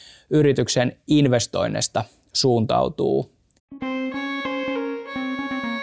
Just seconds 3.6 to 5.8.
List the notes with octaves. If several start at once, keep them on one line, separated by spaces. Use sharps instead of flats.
C#4
C4 C5
C#4 C#5
C#4 C5
C#4
A#4
C#5
C4
C#4
C4
A#3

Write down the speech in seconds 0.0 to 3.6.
yrityksen investoinneista suuntautuu